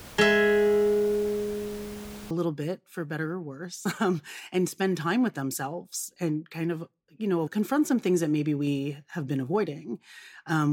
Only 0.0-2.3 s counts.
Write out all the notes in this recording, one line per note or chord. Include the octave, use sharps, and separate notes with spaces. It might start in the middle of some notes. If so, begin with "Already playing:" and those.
G#3 E5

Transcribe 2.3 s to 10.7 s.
little bit for better or worse um, and spend time with themselves and kind of you know confront some things that maybe we have been avoiding um,